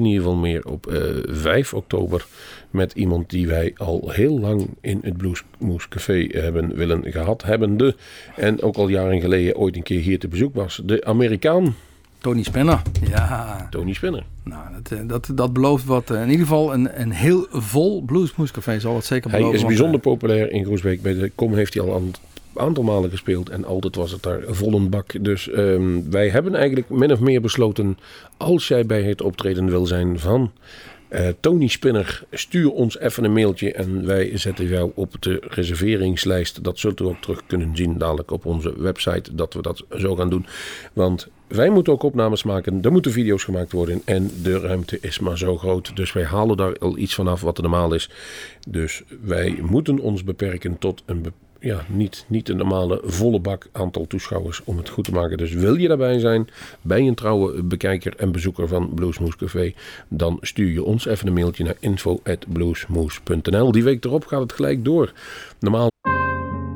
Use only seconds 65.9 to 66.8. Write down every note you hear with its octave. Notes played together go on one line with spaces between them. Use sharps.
F2 C#3 G3 A#3 C#4 C5
F2 C#3 G3 A#3 C#4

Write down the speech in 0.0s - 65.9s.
ieder geval meer op eh 5 oktober met iemand die wij al heel lang in het Blues Moose Café hebben willen gehad En ook al jaren geleden ooit een keer hier te bezoek was. De Amerikaan Tony Spinner. Ja, Tony Spinner. nou, dat, eh, dat, dat belooft wat. eh, In ieder geval een, een heel vol Bluesmoes Café zal het zeker Hij beloven. is want, bijzonder populair in Groesbeek. Bij de Kom heeft hij al een aantal malen gespeeld. En altijd was het daar vol een bak. Dus ehm, wij hebben eigenlijk min of meer besloten. Als jij bij het optreden wil zijn van eh, Tony Spinner. Stuur ons even een mailtje. En wij zetten jou op de reserveringslijst. Dat zult u ook terug kunnen zien dadelijk op onze website. Dat we dat zo gaan doen. Want wij moeten ook opnames maken. Er moeten video's gemaakt worden. En de ruimte is maar zo groot. Dus wij halen daar al iets vanaf wat normaal is. Dus wij moeten ons beperken tot een be- ja, niet, niet een normale volle bak aantal toeschouwers om het goed te maken. Dus wil je daarbij zijn, ben je een trouwe bekijker en bezoeker van Bluesmoes Café, dan stuur je ons even een mailtje naar info.bluesmoes.nl. Die week erop gaat het gelijk door. Normaal